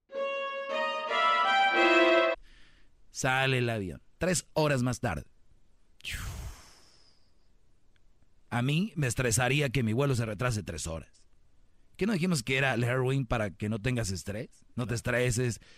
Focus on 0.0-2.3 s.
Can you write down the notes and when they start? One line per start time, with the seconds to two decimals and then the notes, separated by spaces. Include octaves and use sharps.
0.14 C#5
0.71 D#5 A#5
1.09 D5 E5 F5 B5
1.44 G5
1.74 E4 F4 C5 C#5 D#5 E5